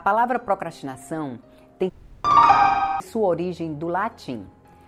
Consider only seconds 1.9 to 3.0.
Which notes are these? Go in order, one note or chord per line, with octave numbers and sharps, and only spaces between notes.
D6
C#6
A#5
D#6
G5